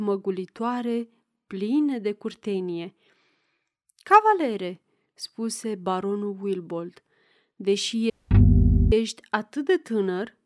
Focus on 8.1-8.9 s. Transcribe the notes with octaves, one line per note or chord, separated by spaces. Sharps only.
G1 D#2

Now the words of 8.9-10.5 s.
ești atât de tânăr,